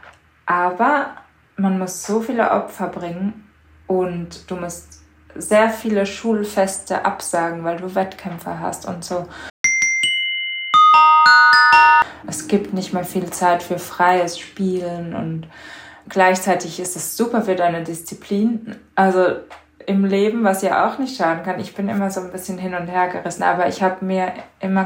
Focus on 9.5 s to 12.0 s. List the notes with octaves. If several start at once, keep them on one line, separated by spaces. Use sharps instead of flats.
C7
C7
F#7
D#6
A#5
F#6
A6
A#5